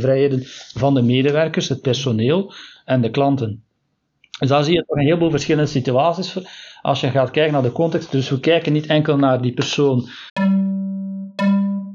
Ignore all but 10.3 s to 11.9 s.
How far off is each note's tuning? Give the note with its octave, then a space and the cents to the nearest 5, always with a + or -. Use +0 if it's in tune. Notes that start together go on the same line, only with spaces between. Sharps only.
G3 -20
G3 +20